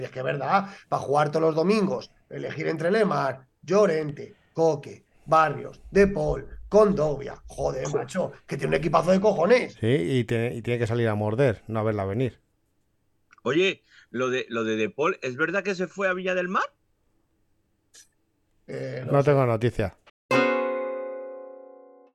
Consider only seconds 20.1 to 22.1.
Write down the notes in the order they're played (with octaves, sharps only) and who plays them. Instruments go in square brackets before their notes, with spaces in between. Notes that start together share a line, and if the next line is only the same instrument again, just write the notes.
[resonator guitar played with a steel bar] B3 C#4 F#4 G#4 B4 C5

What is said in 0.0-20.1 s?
Y es que es verdad, para jugar todos los domingos, elegir entre Lemar, Llorente, Coque, Barrios, De Paul, Condovia. Joder, macho, que tiene un equipazo de cojones. sí, y tiene, y tiene que salir a morder, no a verla venir. Oye, lo de lo de De Paul, ¿es verdad que se fue a Villa del Mar? Eh, No sé, tengo noticias.